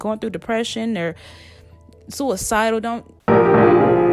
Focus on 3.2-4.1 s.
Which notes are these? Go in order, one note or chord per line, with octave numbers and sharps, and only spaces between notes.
A#1 G4 A#4
G4 A#4
A#1
F4 G#4
F3 F4 G#4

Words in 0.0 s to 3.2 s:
going through depression or suicidal. Don't,